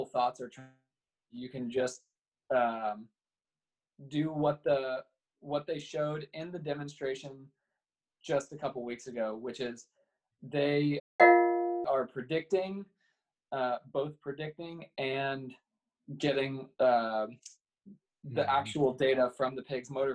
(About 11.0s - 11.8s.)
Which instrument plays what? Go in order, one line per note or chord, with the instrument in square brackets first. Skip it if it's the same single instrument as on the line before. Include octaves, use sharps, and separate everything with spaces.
[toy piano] F4 A#4 D#5 F5 F#5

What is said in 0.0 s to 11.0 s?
thoughts are you can just um, do what the what they showed in the demonstration just a couple weeks ago which is they